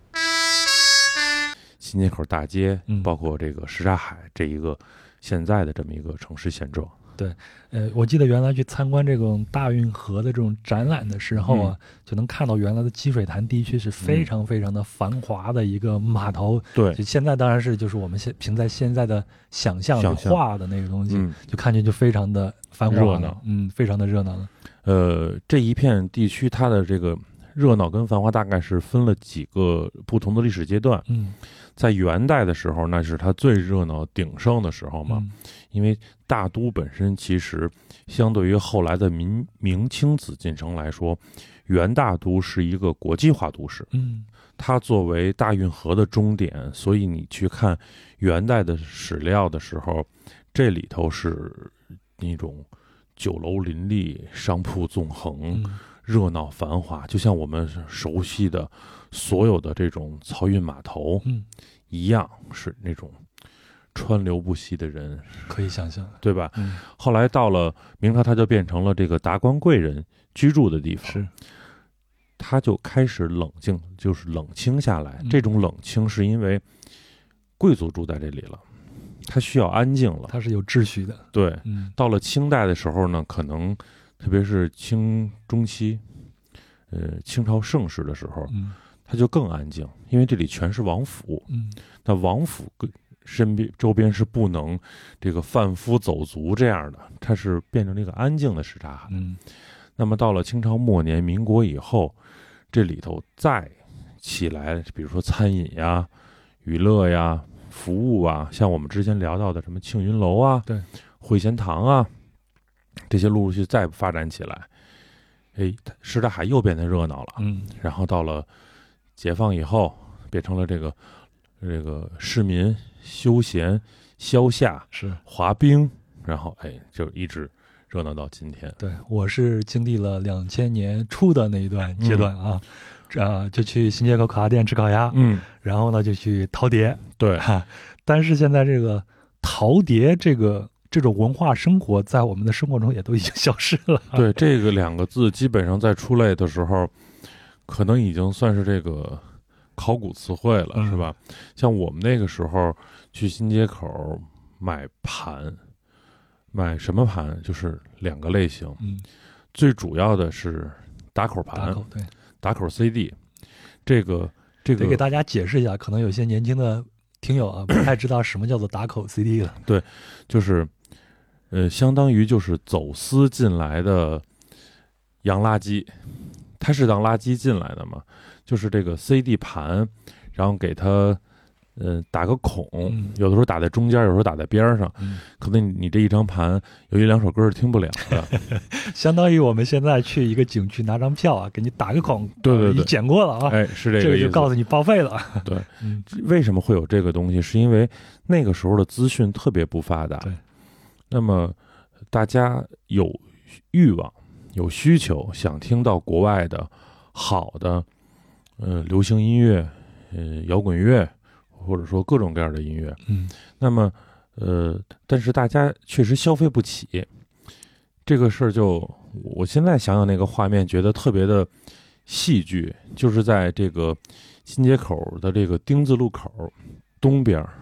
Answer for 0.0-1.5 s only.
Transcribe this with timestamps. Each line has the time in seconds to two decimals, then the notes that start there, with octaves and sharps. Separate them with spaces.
0.15 E4
0.66 C#5
1.16 D4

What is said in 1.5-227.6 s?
新街口大街，嗯包括这个什刹海这一个现在的这么一个城市现状。呃，我记得原来去参观这种大运河的这种展览的时候啊，就能看到原来的积水潭地区是非常非常的繁华的一个码头。对，就现在当然是就是我们现凭在现在的想象画的那个东西，嗯，就看见就非常的繁华了热闹嗯，非常的热闹了。呃，这一片地区它的这个热闹跟繁华大概是分了几个不同的历史阶段。嗯，在元代的时候，那是它最热闹鼎盛的时候嘛，嗯因为大都本身其实相对于后来的明明清紫禁城来说，元大都是一个国际化都市。嗯它作为大运河的终点，所以你去看元代的史料的时候，这里头是那种酒楼林立、商铺纵横、嗯热闹繁华，就像我们熟悉的所有的这种漕运码头嗯，一样，是那种川流不息的人，可以想象。对吧？嗯，后来到了明朝，它就变成了这个达官贵人居住的地方，是，它就开始冷静，就是冷清下来。嗯这种冷清是因为贵族住在这里了，他需要安静了。它是有秩序的。对，嗯到了清代的时候呢，可能特别是清中期，呃，清朝盛世的时候，嗯它就更安静，因为这里全是王府。嗯那王府跟身边周边是不能这个贩夫走卒这样的，它是变成了一个安静的什刹海。嗯那么到了清朝末年、民国以后，这里头再起来，比如说餐饮呀、娱乐呀、服务啊，像我们之前聊到的什么庆云楼啊、对汇贤堂啊，这些陆陆续续再发展起来，哎，什刹海又变得热闹了。嗯然后到了解放以后，变成了这个这个市民休闲、消夏、是。滑冰，然后哎，就一直热闹到今天。对，我是经历了两千年初的那一段阶段啊，啊、就去新街口烤鸭店吃烤鸭，嗯，然后呢就去陶碟，对，哈。但是现在这个陶碟这个这种文化生活，在我们的生活中也都已经消失了。对，这个两个字基本上在出来的时候，可能已经算是这个考古词汇了，嗯是吧？像我们那个时候去新街口买盘，买什么盘？就是两个类型，嗯，最主要的是打口盘，打口对，打口 CD。这个这个得给大家解释一下，可能有些年轻的 听友啊不太知道什么叫做打口 CD 了。对就是，呃，相当于就是走私进来的洋垃圾，它是当垃圾进来的嘛，就是这个 CD 盘，然后给它。呃，打个孔，嗯有的时候打在中间，有时候打在边上。嗯，可能你这一张盘有一两首歌是听不了的。相当于我们现在去一个景区拿张票啊，给你打个孔，对对对你捡过了啊，哎，是这这个个意思。就告诉你报废了。对， 嗯为什么会有这个东西？是因为那个时候的资讯特别不发达。对，那么大家有欲望、有需求，想听到国外的好的，呃，流行音乐，呃，摇滚乐，或者说各种各样的音乐。嗯那么，呃，但是大家确实消费不起，这个事儿就我现在想想那个画面，觉得特别的戏剧，就是在这个新街口的这个丁字路口东边，